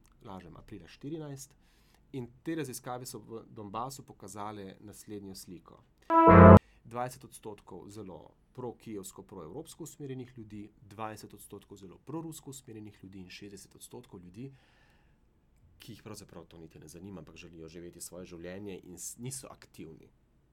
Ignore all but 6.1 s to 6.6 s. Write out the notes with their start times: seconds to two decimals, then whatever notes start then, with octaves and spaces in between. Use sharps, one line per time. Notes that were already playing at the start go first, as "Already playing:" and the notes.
Already playing: E4
6.27 G1 F#2 D3 F3 G#3